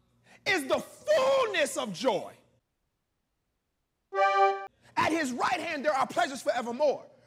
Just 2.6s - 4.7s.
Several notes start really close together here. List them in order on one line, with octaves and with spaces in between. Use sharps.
G4 D5 G5